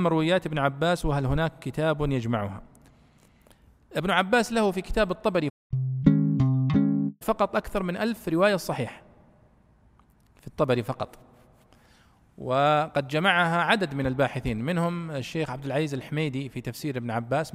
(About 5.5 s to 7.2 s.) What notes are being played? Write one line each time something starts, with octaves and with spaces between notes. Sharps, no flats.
C3
D#3 G#3 C#4
C3
D#3 G#3 C#4